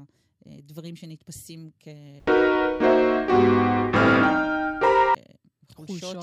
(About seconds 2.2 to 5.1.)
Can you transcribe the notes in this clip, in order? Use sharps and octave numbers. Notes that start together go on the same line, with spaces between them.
D#4 F#4 A#4 B4
A#3 D#4 F#4 C5 E5
G#2 B3 F#4 G4
G1 A2 E3 G3 C4 F6
D#4 G5
G4 A#4 C5 A#5 B5